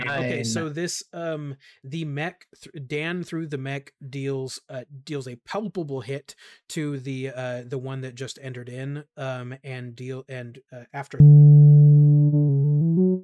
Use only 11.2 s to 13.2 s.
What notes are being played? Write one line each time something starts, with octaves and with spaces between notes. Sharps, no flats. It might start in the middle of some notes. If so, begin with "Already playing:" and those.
Already playing: D3
D3
C#3
D3
E3
F#3